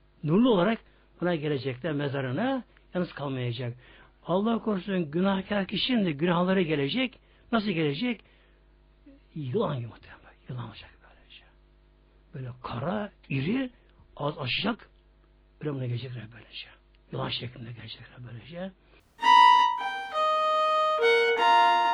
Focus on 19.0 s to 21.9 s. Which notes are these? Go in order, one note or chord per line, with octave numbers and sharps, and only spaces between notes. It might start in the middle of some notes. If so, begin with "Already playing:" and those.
A#5 B5
G5
D#5
A#4 F#5
F4 A#5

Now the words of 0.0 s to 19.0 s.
Nurlu olarak buna gelecekler mezarına yalnız kalmayacak. Allah korusun günahkar kişinin de günahları gelecek. Nasıl gelecek? Yılan gibi muhtemelen. Yılan olacak böylece. Böyle kara, iri, az aşacak. Öyle buna gelecekler böylece. Yılan şeklinde gelecekler böylece.